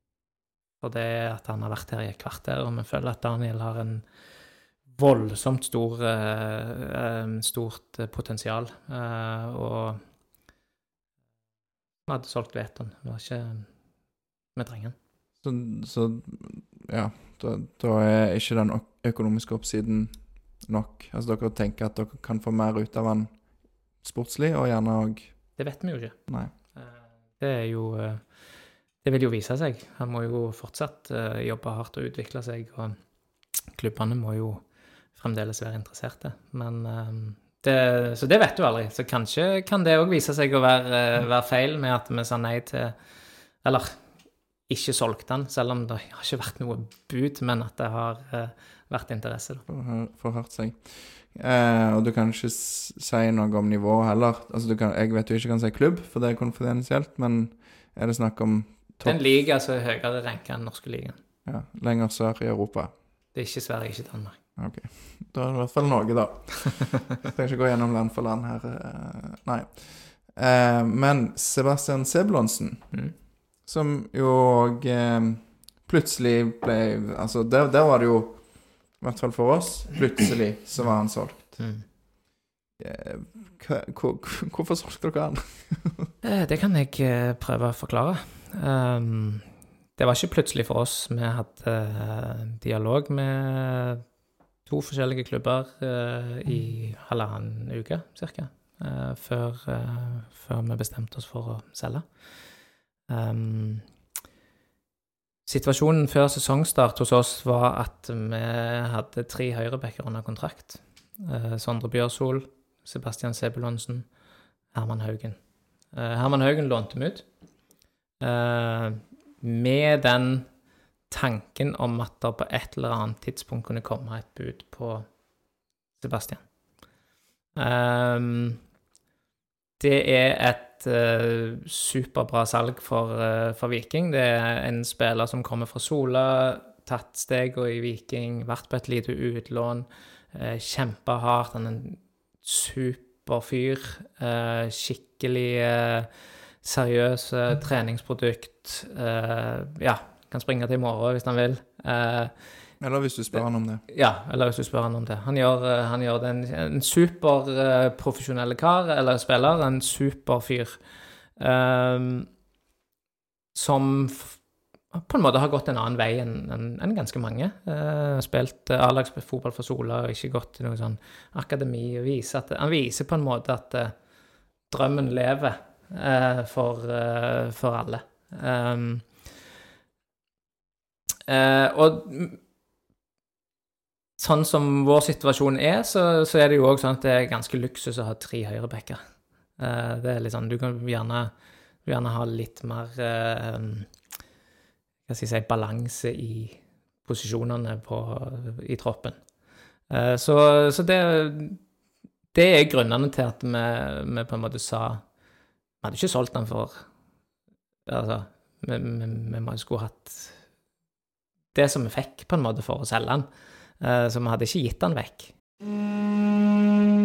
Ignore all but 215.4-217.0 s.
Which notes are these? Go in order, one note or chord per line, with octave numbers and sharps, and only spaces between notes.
G#3